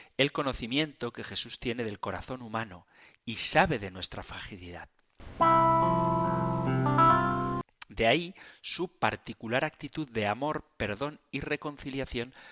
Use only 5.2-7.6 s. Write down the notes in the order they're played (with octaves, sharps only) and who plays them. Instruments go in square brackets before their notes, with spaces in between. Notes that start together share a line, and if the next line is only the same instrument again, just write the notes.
[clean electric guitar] C2 E4
F3
C2
C3
D4
E4
G2 F4